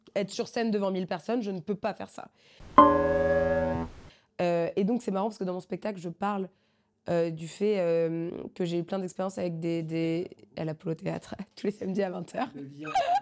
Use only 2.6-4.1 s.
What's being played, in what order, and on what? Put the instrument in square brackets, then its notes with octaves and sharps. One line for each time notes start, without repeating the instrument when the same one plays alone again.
[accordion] E2 [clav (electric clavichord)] D4 [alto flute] C#5 [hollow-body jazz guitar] C6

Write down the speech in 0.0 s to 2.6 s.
être sur scène devant 1000 personnes, je ne peux pas faire ça.